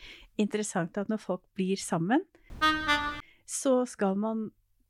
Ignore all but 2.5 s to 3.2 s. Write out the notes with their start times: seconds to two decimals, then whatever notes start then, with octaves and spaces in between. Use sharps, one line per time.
2.62 D#4
2.88 D4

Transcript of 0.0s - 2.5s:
interessant at når folk blir sammen,